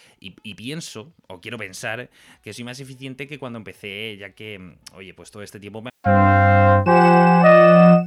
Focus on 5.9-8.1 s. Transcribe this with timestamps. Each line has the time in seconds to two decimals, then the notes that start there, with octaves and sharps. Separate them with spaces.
6.06 G2 C4 C5 F5
6.86 F3 G4 C5 F#5 G#5 E7
7.42 D5 D#5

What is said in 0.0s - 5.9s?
y, pienso, o quiero pensar, que soy más eficiente que cuando empecé, ya que, oye, pues todo este tiempo me